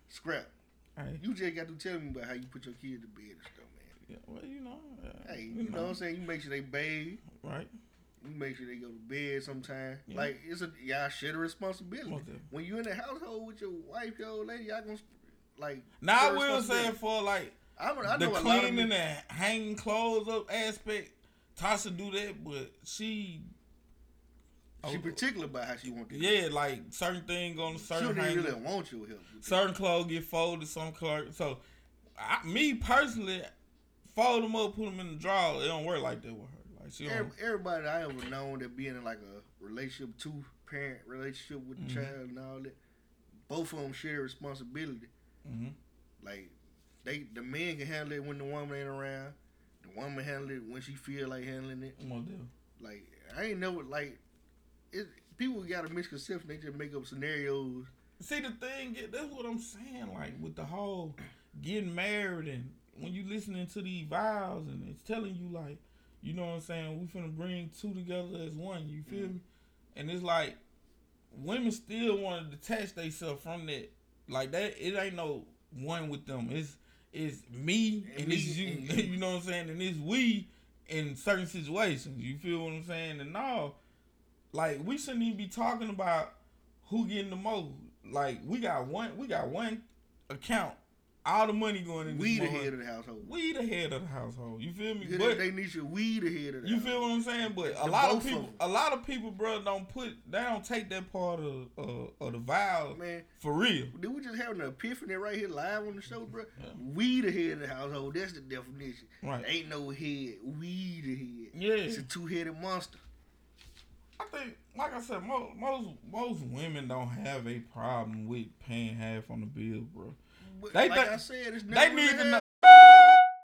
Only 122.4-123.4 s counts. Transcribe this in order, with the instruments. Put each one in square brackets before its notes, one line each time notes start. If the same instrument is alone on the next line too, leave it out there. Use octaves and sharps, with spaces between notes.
[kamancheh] F#5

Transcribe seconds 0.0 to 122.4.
Scrap. Hey. You just got to tell me about how you put your kid to bed and stuff, man. Yeah, well, you know. uh, Hey, you know what I'm saying? You make sure they bathe. Right? You make sure they go to bed sometime. Yeah. Like it's a y'all share the responsibility. Most definitely. When you in the household with your wife, your old lady, y'all gonna like. Now, I share will say for like I, mean, I the know a lot of cleaning men, and hanging clothes up aspect, Tasha do that, but she. She Oh, particular about how she want to. Yeah, like certain thing on she certain don't even hanger, really want your help. certain clothes get folded, some clothes. So, I, me personally, fold them up, put them in the drawer. It don't work like that with her. Like she. Every- Everybody I ever known that being in like a relationship, two parent relationship with the Mhm. child and all that, both of them share responsibility. hmm Like they, the man can handle it when the woman ain't around. The woman handle it when she feel like handling it. Like I ain't never like it. People got a misconception. They just make up scenarios. See the thing, that's what I'm saying. Like with the whole getting married and when you listening to these vows and it's telling you like, you know what I'm saying, we finna bring two together as one. You feel me? And it's like women still want to detach themselves from that. Like that, it ain't no one with them. It's it's me and, And it's you. and you. You know what I'm saying? And it's we in certain situations. You feel what I'm saying? And now, like we shouldn't even be talking about who getting the most. Like we got one, we got one account. All the money going in. We the head of the household. We the head of the household. You feel me? Good But they need you. We the head of the you household. feel what I'm saying? But a The lot of both of people, a lot of people, bro, don't put, they don't take that part of uh, of the vow Man, for real. did we just have an epiphany right here live on the show, bro? We the head of the household. That's the definition. Right. Ain't no head. We the head. Yeah. It's a two headed monster. I think, like I said, most most most women don't have a problem with paying half on the bill, bro. But They like think- I said, it's They never need really to know.